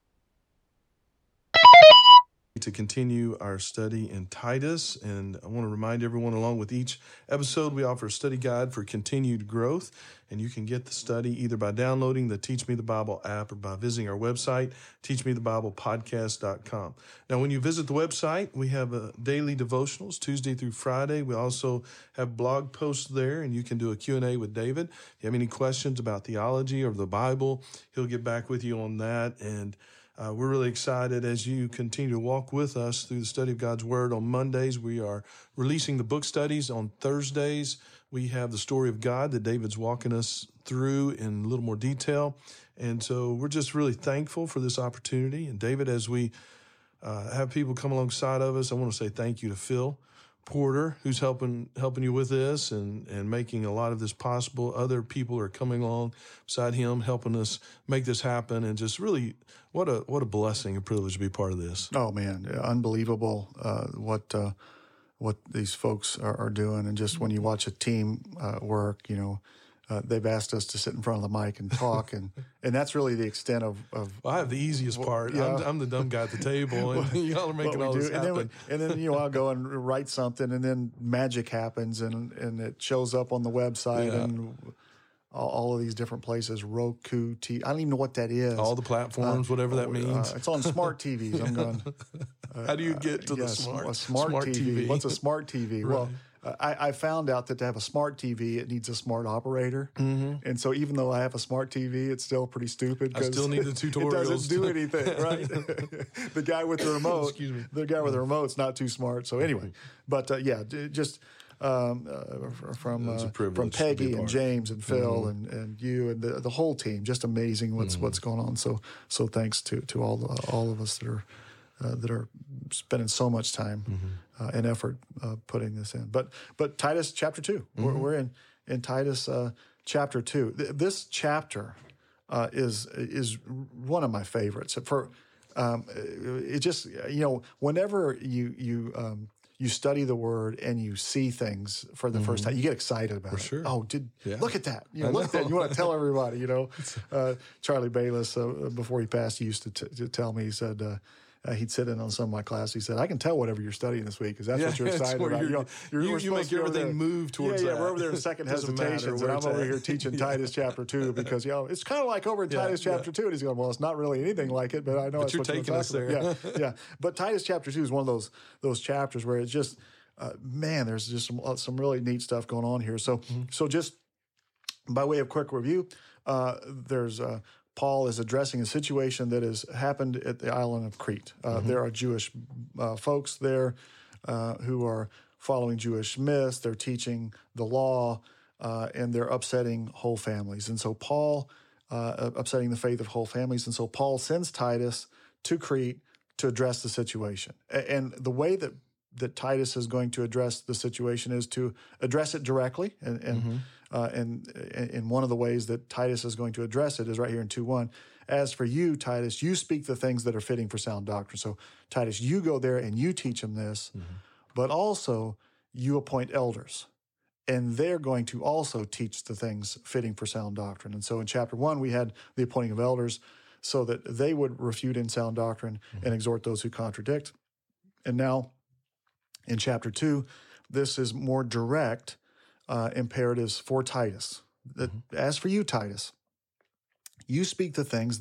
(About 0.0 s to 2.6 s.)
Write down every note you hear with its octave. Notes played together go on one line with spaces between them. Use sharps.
E5
B5
F5
D#5
B5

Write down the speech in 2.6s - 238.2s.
to continue our study in Titus. And I want to remind everyone, along with each episode, we offer a study guide for continued growth. And you can get the study either by downloading the Teach Me the Bible app or by visiting our website, teachmethebiblepodcast.com. Now, when you visit the website, we have a daily devotionals Tuesday through Friday. We also have blog posts there, and you can do a Q&A with David. If you have any questions about theology or the Bible, he'll get back with you on that. And uh, we're really excited as you continue to walk with us through the study of God's Word. On Mondays, we are releasing the book studies. On Thursdays, we have the story of God that David's walking us through in a little more detail. And so we're just really thankful for this opportunity. And David, as we uh, have people come alongside of us, I want to say thank you to Phil Porter, who's helping helping you with this and and making a lot of this possible. Other people are coming along beside him, helping us make this happen, and just really what a what a blessing, a privilege to be part of this. Oh man, unbelievable! Uh, what uh, what these folks are, are, doing, and just when you watch a team uh, work, you know, uh, they've asked us to sit in front of the mic and talk, and and that's really the extent of. of well, I have the easiest part. Yeah. I'm, I'm, the dumb guy at the table, and well, y'all are making all do. this and happen. Then we, and then you know I'll go and write something, and then magic happens, and and it shows up on the website, yeah. and all, all, of these different places. Roku, T. I don't even know what that is. All the platforms, uh, whatever that uh, means. Uh, it's on smart TVs. I'm going. How do you get to the smart? A smart, smart TV. TV. What's a smart TV? Right. Well I, I, found out that to have a smart TV, it needs a smart operator. Mm-hmm. And so even though I have a smart TV, it's still pretty stupid. I still need the tutorials. it doesn't do anything, right? the guy with the remote, excuse me, the guy with the remote's not too smart. So anyway, but uh, yeah, just um, uh, from uh, from Peggy and James and Phil mm-hmm. and, and you and the, the whole team. Just amazing what's mm-hmm. what's going on. So so thanks to to all the, all of us that are uh, that are spending so much time mm-hmm. uh, and effort uh, putting this in. But but Titus chapter 2 we mm-hmm. we're, we're, in in Titus uh, chapter two. Th- this chapter uh, is is one of my favorites. For um, it just you know whenever you you um, you study the word and you see things for the mm-hmm. first time, you get excited about for it. Sure. Oh, did yeah. look at that? You know, look at that. You want to tell everybody. You know, uh, Charlie Bayless uh, before he passed, he used to, t- to tell me. He said, uh, uh, he'd sit in on some of my class. He said, "I can tell whatever you're studying this week because that's yeah, what you're excited about. You're, you know, you're, you, you make everything move towards yeah, yeah. That. We're over there in second Thessalonians, and I'm over here teaching Titus chapter two because you know it's kind of like over in Titus chapter two, and he's going, "Well, it's not really anything like it, but I know but it's you're taking us there." yeah, yeah. But Titus chapter two is one of those those chapters where it's just, uh, man, there's just some uh, some really neat stuff going on here. So mm-hmm. so just by way of quick review, uh, there's uh, Paul is addressing a situation that has happened at the island of Crete. Uh, mm-hmm. There are Jewish uh, folks there uh, who are following Jewish myths, they're teaching the law, uh, and they're upsetting whole families. And so, Paul, uh, upsetting the faith of whole families. And so, Paul sends Titus to Crete to address the situation. And the way that that Titus is going to address the situation is to address it directly. And, and, mm-hmm. uh, and, and one of the ways that Titus is going to address it is right here in 2 1. As for you, Titus, you speak the things that are fitting for sound doctrine. So, Titus, you go there and you teach them this, mm-hmm. but also you appoint elders. And they're going to also teach the things fitting for sound doctrine. And so in chapter one, we had the appointing of elders so that they would refute in sound doctrine mm-hmm. and exhort those who contradict. And now in chapter two, this is more direct uh, imperatives for Titus. That, mm-hmm. As for you, Titus, you speak the things